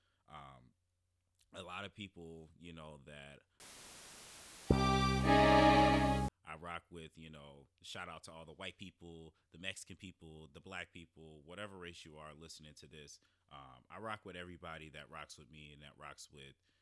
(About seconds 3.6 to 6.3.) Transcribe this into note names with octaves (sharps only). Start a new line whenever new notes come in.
C2 G4 D6
C#4 D#4 G#4 D5 E5